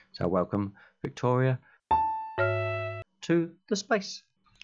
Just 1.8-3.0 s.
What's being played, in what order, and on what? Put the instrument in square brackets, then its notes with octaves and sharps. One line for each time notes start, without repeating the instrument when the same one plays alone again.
[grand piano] A5
[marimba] G#2 C#5 F6 [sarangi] E5